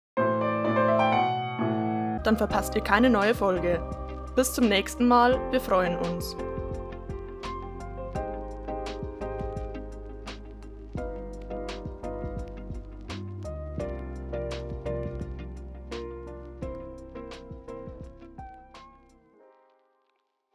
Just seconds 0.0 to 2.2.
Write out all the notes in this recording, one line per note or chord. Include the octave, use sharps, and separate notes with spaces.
A2 E3 C5
D5
A2 E3 D5
C5
E5
G5
B2 F#5
A2 E3